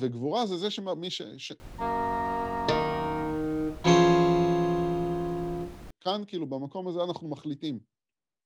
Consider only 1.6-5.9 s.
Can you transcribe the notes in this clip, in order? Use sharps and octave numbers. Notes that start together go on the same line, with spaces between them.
F#2 A#3 A#5
D#3
E3 F3 C#4 G#4 C5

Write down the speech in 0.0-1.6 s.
וגבורה זה זה שמי ש...